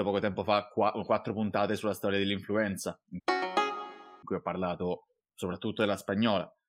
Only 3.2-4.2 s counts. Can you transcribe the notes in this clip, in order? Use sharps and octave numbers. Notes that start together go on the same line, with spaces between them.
C#4 F#4
F#3
C#4 G#4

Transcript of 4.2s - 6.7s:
cui ho parlato soprattutto della spagnola